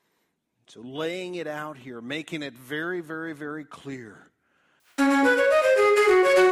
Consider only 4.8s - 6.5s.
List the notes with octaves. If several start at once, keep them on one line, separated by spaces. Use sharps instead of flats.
C#4
C#4
B4
C#5
D#5
C5
G#4
G#4
F#4
C#5
F#4